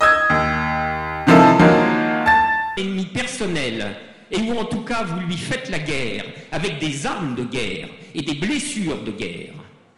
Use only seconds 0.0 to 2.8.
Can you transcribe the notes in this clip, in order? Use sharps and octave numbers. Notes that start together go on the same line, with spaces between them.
D#5 D#6 E6 G#6
D#2
C3 D#3 F3 G#3 E4 A4
D#3 F3 F#3 G#3 A#3
A5 A6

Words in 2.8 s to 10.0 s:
ennemi personnel, et où en tout cas vous lui faites la guerre avec des armes de guerre et des blessures de guerre.